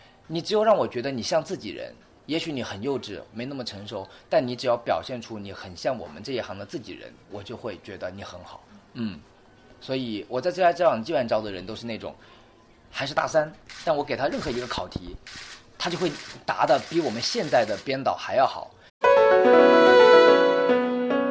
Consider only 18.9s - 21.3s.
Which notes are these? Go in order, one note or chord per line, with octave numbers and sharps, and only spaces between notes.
B4 C#5
A4
F#4
B3 B4
E4
C#4
E4
F#4
A4
E4
C#4
B3
C#4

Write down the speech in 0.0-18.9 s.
你只有让我觉得你像自己人。也许你很幼稚，没那么成熟，但你只要表现出你很像我们这一行的自己人，我就会觉得你很好。嗯，所以我在这家这样基本招的人都是那种，还是大三，但我给他任何一个考题，他就会答的比我们现在的编导还要好。